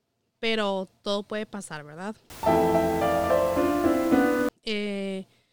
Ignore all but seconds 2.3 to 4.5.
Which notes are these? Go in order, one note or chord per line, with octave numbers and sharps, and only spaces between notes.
A5
F2 E3 A3 E5 G5
E5 G5
D5 F5
D5
C5 E5
D4 F4
C4 E4
B3 D4